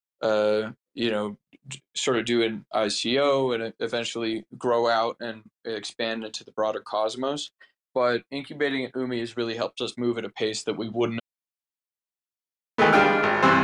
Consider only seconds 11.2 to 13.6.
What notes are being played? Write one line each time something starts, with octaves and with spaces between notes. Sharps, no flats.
D#3 E3 G#3 A3 B3
G3 G#3 D4 F4 G5 F6
G#1
G2 C3 E3 C5